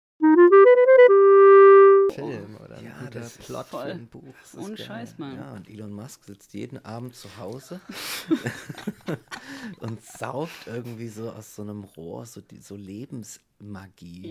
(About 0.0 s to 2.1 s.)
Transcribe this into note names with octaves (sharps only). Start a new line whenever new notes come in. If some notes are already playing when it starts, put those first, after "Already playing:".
D#4
F4
G4
B4
B4
C5
B4
G4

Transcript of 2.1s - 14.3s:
Film oder ein Ja, guter das ist Plot voll. für ein Buch. Das ist Ohne geil. Scheiß, Mann. Ja, und Elon Musk sitzt jeden Abend zu Hause und saugt irgendwie so aus so einem Rohr so, die, so Lebensmagie.